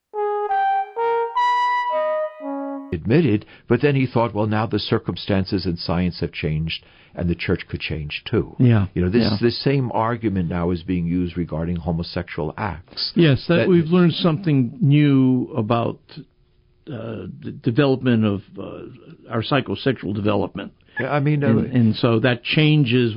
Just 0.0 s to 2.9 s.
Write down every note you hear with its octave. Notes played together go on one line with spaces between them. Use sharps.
G#4
G5
A#4
B5
D#5
C#4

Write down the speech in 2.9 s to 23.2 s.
admitted, but then he thought, well, now the circumstances and science have changed, and the church could change too. Yeah. You know, this Yeah. this same argument now is being used regarding homosexual acts. Yes, that, That- we've learned something new about uh, the development of uh, our psychosexual development. I mean, uh, and, and so that changes